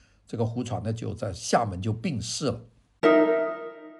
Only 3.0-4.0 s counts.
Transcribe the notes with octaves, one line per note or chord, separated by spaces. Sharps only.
D#4 A#4 E5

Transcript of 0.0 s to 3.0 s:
这个胡传呢就在厦门就病逝了，